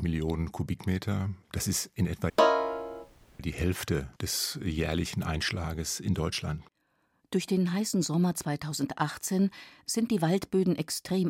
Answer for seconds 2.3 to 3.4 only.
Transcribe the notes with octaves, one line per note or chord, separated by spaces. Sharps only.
C#4 E4 F4 A#4 D#5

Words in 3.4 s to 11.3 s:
die Hälfte des jährlichen Einschlages in Deutschland. Durch den heißen Sommer 2018 sind die Waldböden extrem